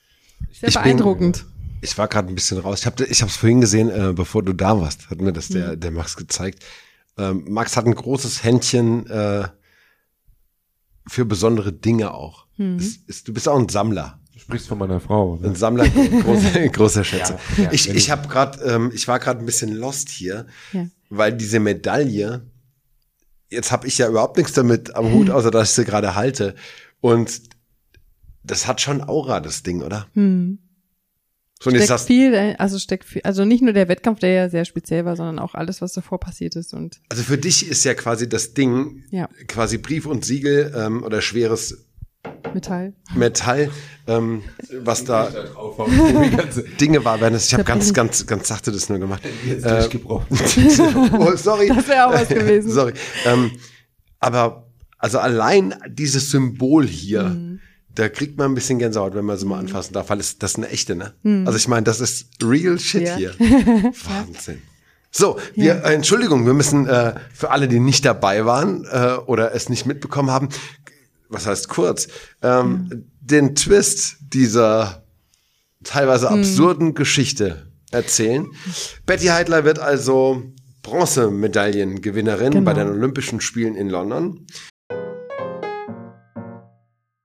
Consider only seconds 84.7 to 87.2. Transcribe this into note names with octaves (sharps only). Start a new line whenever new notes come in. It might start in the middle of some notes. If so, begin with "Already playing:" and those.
C3 F3 G#3 B4
C#5
C3 F3 G#3 C5
G#4
A#2 F#3
A#2 F#3